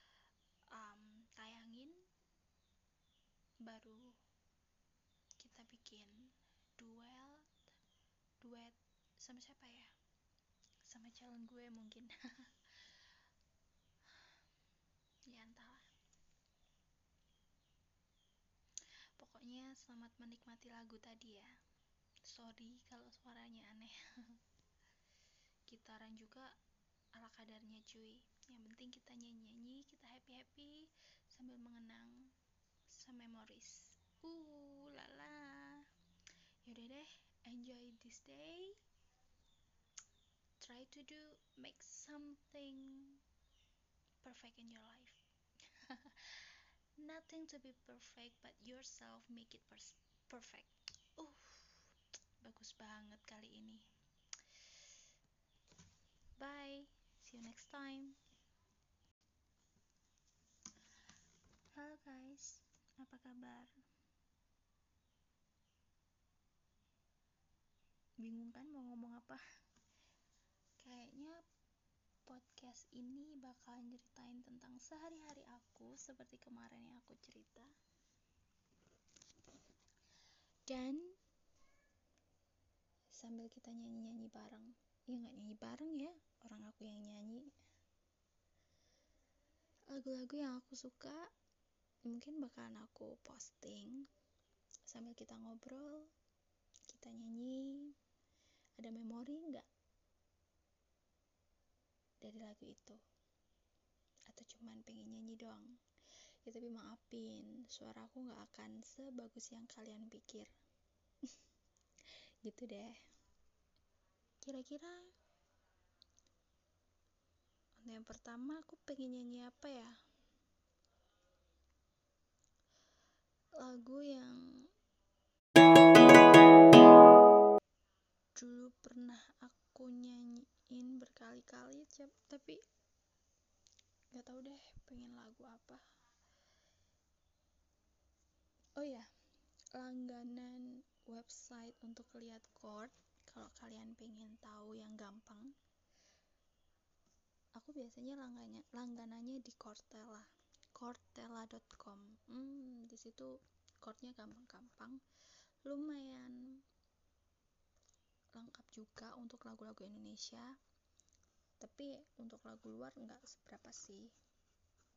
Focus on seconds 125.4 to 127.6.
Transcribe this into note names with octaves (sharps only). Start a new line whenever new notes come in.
E3 C#5
C#5
G#3 B3 B4
C#5
B4
E3 C#5
G#3 B3